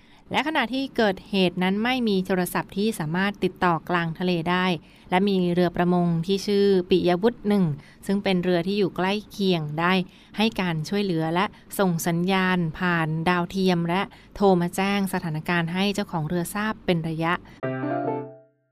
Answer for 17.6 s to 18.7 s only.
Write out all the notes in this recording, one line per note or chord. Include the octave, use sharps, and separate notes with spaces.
C3 G4
D4
F4
C3 A4